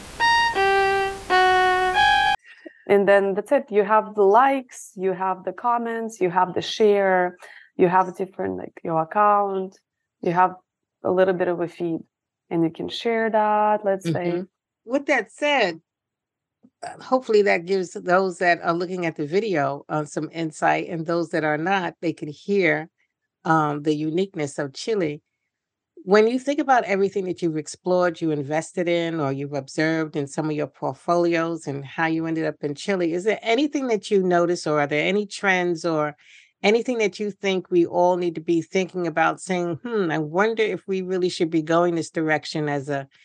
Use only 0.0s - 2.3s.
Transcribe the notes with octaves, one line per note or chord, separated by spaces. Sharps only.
A#5
G4
F#4
G5 G#5